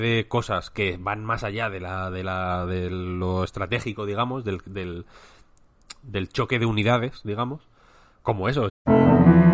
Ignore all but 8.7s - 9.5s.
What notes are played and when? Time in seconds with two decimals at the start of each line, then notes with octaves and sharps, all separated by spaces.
8.87 F1 A3
9.06 E2
9.16 F3
9.26 E3